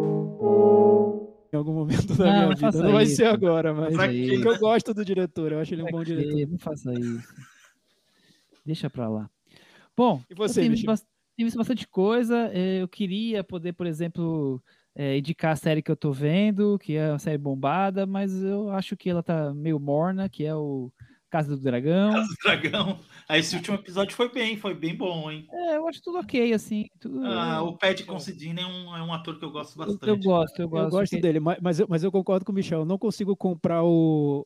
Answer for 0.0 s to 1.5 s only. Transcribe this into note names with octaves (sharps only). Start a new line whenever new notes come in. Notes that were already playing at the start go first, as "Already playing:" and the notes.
Already playing: D#3 G#3
A2 G#3 G#4